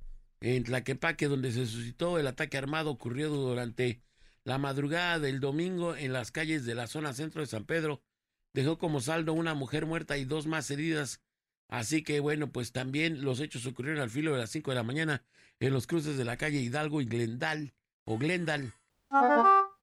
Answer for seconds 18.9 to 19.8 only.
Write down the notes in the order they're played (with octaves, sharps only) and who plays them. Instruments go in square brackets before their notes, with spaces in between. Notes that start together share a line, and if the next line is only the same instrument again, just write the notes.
[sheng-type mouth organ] C#4
B3
D4
A#3
G4